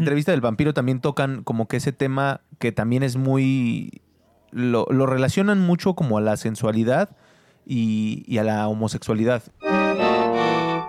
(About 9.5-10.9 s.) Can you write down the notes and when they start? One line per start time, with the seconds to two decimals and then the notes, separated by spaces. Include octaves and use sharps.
9.64 G3 C#4 D#4 G4 D#5 D#6
9.99 A#2 A3 F#4 D#5 E6
10.34 E3 F#4 A4 D6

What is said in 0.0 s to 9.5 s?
entrevista del vampiro también tocan como que ese tema que también es muy... Lo, lo relacionan mucho como a la sensualidad y, y a la homosexualidad.